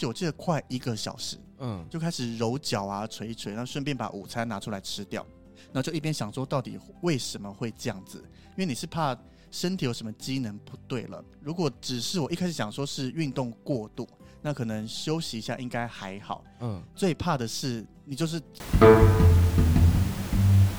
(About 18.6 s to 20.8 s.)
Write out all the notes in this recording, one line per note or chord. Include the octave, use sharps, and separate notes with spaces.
G2
A2
G2
F2
E2
F2
G2
G2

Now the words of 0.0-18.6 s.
我记得快一个小时，嗯，就开始揉脚啊，捶一捶，然后顺便把午餐拿出来吃掉。然后就一边想说，到底为什么会这样子？因为你是怕身体有什么机能不对了。如果只是我一开始想说是运动过度，那可能休息一下应该还好。嗯，最怕的是你就是